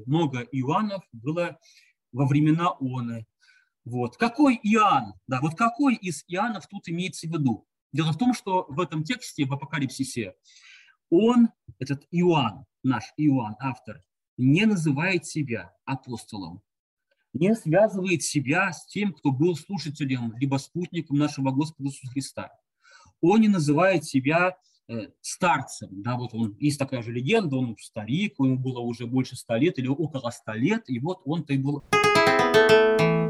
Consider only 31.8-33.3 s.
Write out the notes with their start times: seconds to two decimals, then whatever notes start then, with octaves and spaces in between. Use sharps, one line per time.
31.93 G#4
32.04 G#4
32.15 E4
32.27 C4
32.39 B3
32.54 A3
32.69 A3
32.99 E3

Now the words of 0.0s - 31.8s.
Много Иоаннов было во времена Оны. Вот. Какой Иоанн? Да, вот какой из Иоаннов тут имеется в виду? Дело в том, что в этом тексте, в Апокалипсисе, он, этот Иоанн, наш Иоанн, автор, не называет себя апостолом, не связывает себя с тем, кто был слушателем, либо спутником нашего Господа Иисуса Христа. Он не называет себя Э, старцем, да, вот он, есть такая же легенда, он старик, ему было уже больше ста лет или около ста лет, и вот он-то и был